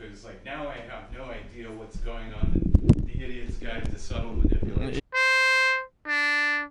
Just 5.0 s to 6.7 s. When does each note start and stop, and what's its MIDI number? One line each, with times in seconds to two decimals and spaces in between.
5.15 5.83 72
6.08 6.63 62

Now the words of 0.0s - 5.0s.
it was like now I have no idea what's going on. The Idiot's Guide to Subtle Manipulation.